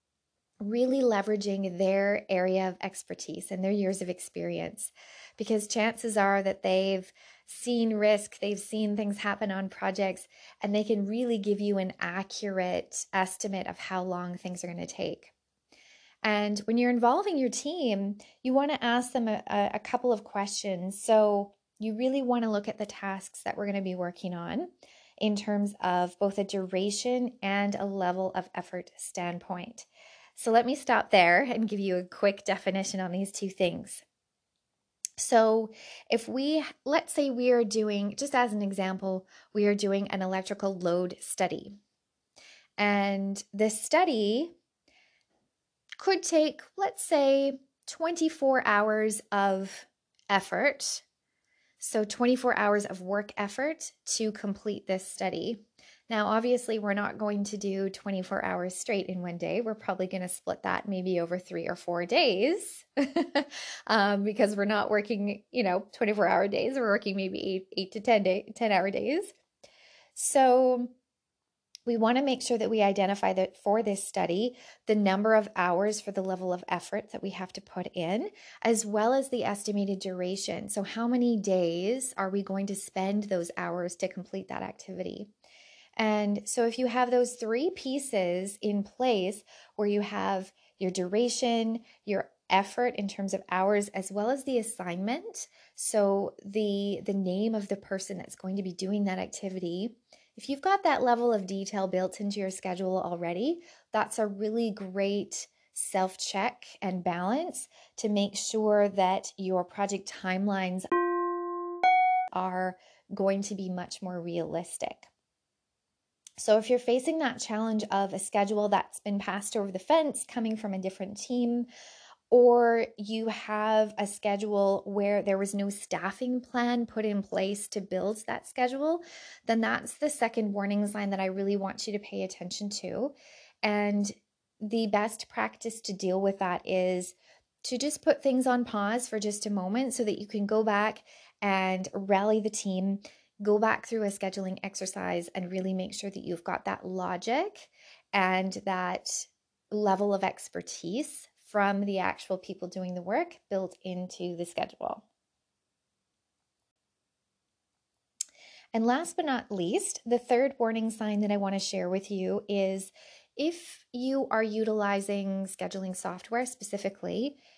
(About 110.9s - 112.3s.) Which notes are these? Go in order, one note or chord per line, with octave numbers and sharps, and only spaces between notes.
F4
F#5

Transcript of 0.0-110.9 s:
really leveraging their area of expertise and their years of experience because chances are that they've seen risk, they've seen things happen on projects, and they can really give you an accurate estimate of how long things are going to take. And when you're involving your team, you want to ask them a, a couple of questions. So, you really want to look at the tasks that we're going to be working on in terms of both a duration and a level of effort standpoint. So let me stop there and give you a quick definition on these two things. So, if we, let's say we are doing, just as an example, we are doing an electrical load study. And this study could take, let's say, 24 hours of effort so 24 hours of work effort to complete this study. Now, obviously, we're not going to do 24 hours straight in one day. We're probably going to split that maybe over three or four days um, because we're not working, you know, 24 hour days. We're working maybe eight, eight to 10 day, 10 hour days. So we want to make sure that we identify that for this study, the number of hours for the level of effort that we have to put in, as well as the estimated duration. So, how many days are we going to spend those hours to complete that activity? And so, if you have those three pieces in place where you have your duration, your effort in terms of hours as well as the assignment so the the name of the person that's going to be doing that activity if you've got that level of detail built into your schedule already, that's a really great self check and balance to make sure that your project timelines